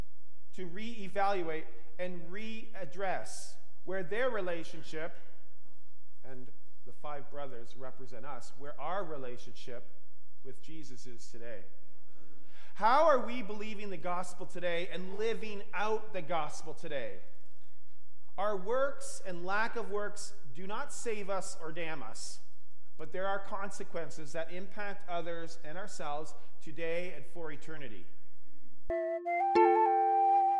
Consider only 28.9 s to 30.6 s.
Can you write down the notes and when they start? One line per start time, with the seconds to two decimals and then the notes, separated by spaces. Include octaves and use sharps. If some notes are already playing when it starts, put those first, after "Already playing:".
Already playing: F4 E5
29.25 F5
29.40 G5
29.55 F4 A4 A5
29.65 G5
29.76 A5
29.86 G5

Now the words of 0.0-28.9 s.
to reevaluate and readdress where their relationship and the five brothers represent us, where our relationship with Jesus is today. How are we believing the gospel today and living out the gospel today? Our works and lack of works do not save us or damn us, but there are consequences that impact others and ourselves today and for eternity.